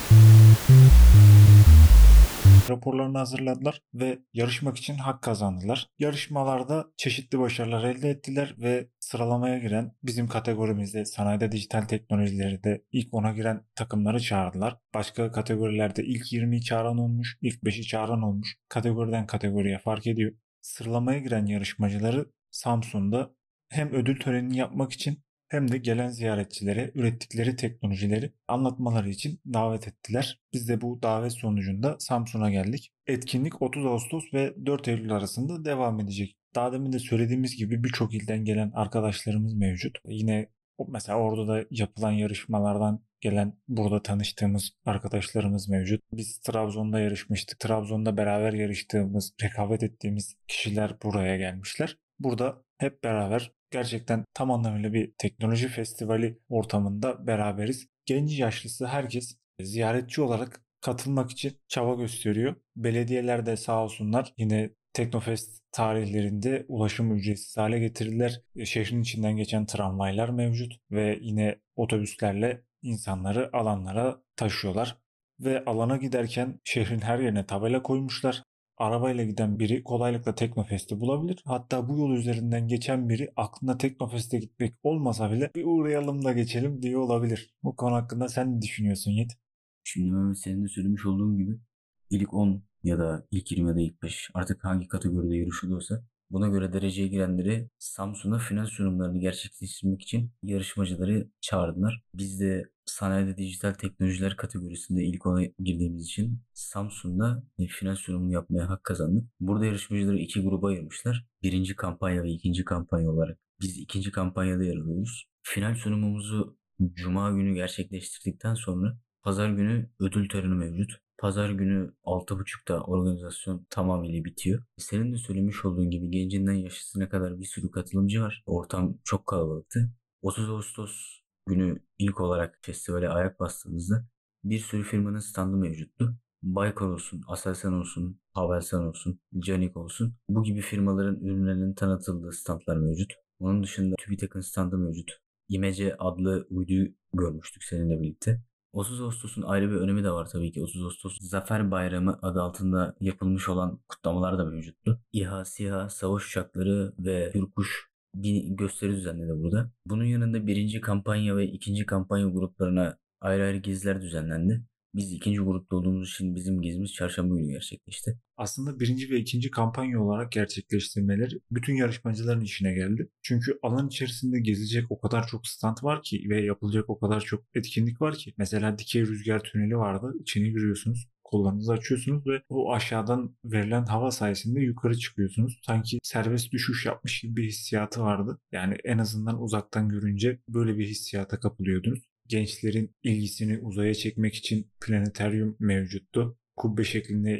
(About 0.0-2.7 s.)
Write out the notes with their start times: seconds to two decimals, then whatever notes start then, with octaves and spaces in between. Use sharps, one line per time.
0.11 A2
0.69 C3
0.90 A#1
1.14 G#2
1.48 G#2
1.66 D#2
1.90 G#1
2.45 G2